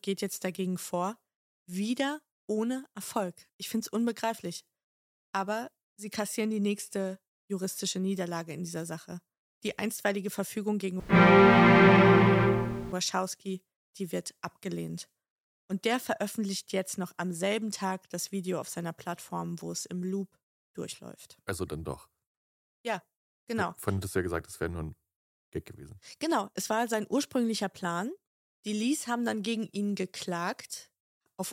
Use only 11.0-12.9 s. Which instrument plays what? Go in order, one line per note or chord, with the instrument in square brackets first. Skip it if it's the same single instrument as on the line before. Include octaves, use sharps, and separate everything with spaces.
[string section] A#2 F3 G3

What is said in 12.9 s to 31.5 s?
Wachowski, die wird abgelehnt. Und der veröffentlicht jetzt noch am selben Tag das Video auf seiner Plattform, wo es im Loop durchläuft. Also dann doch. Ja, Genau. Von hast du ja gesagt, das wäre nur ein Gag gewesen. Genau, es war sein ursprünglicher Plan. Die Lees haben dann gegen ihn geklagt, auf